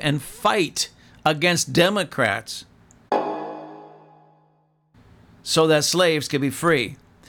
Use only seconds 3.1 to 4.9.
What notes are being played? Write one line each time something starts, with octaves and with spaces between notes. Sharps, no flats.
D#3 E4 G#4